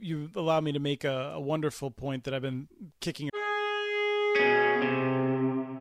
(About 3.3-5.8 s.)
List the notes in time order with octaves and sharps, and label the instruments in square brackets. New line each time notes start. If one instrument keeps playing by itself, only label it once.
[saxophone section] G#4
[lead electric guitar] B2 C#4
C3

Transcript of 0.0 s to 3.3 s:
you allow me to make a, a wonderful point that I've been kicking